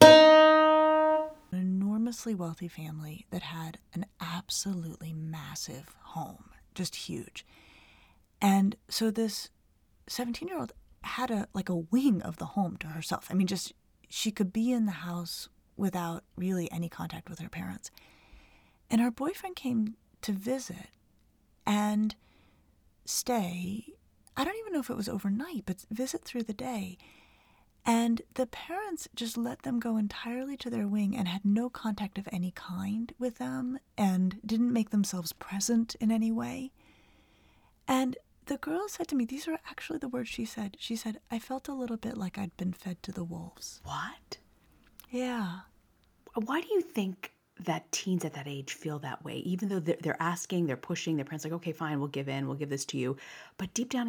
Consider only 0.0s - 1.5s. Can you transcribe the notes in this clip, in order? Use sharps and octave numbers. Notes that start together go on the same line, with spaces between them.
D#4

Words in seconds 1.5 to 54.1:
enormously wealthy family that had an absolutely massive home, just huge. And so this 17 year old had a like a wing of the home to herself. I mean, just she could be in the house without really any contact with her parents. And her boyfriend came to visit and stay. I don't even know if it was overnight, but visit through the day. And the parents just let them go entirely to their wing and had no contact of any kind with them and didn't make themselves present in any way. And the girl said to me, these are actually the words she said. She said, I felt a little bit like I'd been fed to the wolves. What? Yeah. Why do you think that teens at that age feel that way? Even though they're, asking, they're pushing, their parents are like, okay, fine, we'll give in, we'll give this to you. But deep down